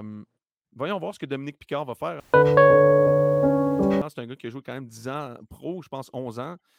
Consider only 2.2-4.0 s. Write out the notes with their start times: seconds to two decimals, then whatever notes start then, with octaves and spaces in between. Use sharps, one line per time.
2.34 D3 B4
2.57 C#5
2.70 D3
3.06 D3
3.43 C#4
3.79 G3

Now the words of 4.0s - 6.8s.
Hein. C'est un gars qui a joué quand même 10 ans pro, je pense 11 ans.